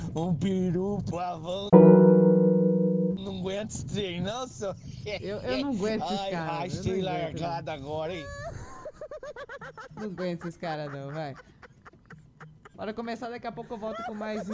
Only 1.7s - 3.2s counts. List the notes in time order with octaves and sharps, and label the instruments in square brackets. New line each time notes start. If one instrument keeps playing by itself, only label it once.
[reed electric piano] E3 F#3 G3 D#4 A#4 B4